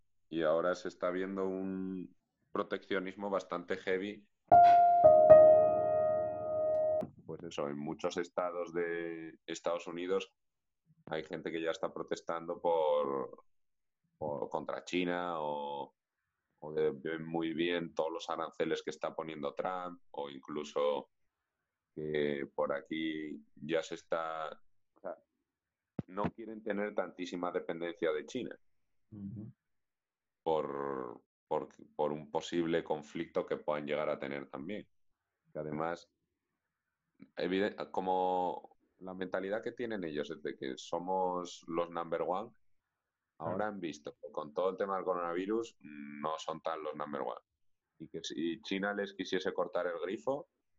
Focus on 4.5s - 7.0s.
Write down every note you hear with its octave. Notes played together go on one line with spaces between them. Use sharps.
F5
D#5
D#5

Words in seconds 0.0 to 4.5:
Y ahora se está viendo un proteccionismo bastante heavy,